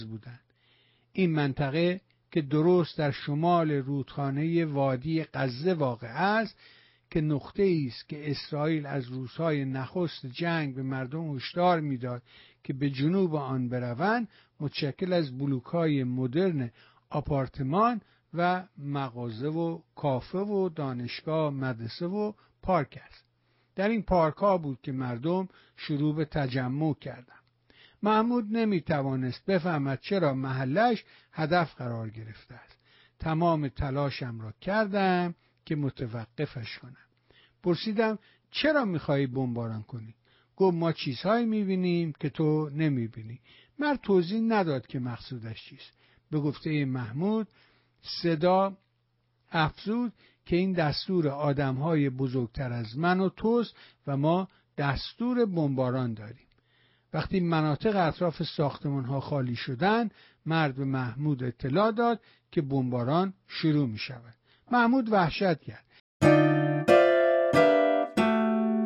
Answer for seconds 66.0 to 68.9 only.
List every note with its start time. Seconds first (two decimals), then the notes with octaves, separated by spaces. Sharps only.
66.22 D3 D#4 F4 D5 G5
66.88 F4 C5 D5 E5 F5
67.53 A#3 D4 G4 B4 E5 F5
68.17 A3 F#4 G4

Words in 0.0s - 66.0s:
بودند. این منطقه که درست در شمال رودخانه وادی غزه واقع است که نقطه است که اسرائیل از روزهای نخست جنگ به مردم هشدار می‌داد که به جنوب آن بروند متشکل از بلوکهای مدرن آپارتمان و مغازه و کافه و دانشگاه مدرسه و پارک است. در این پارک ها بود که مردم شروع به تجمع کردند. محمود نمی توانست بفهمد چرا محلش هدف قرار گرفته است. تمام تلاشم را کردم که متوقفش کنم. پرسیدم چرا میخوایی بمباران کنی؟ گفت ما چیزهایی می‌بینیم که تو نمی‌بینی. مرد توضیح نداد که مقصودش چیست. به گفته محمود صدا افزود که این دستور آدمهای بزرگتر از من و توست و ما دستور بمباران داریم. وقتی مناطق اطراف ساختمان ها خالی شدن مرد به محمود اطلاع داد که بمباران شروع می شود محمود وحشت کرد.